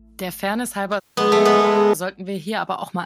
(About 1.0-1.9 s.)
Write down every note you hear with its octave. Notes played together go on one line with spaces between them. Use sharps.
G#3 B3
A3
B3
G#3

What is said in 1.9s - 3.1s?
sollten wir hier aber auch mal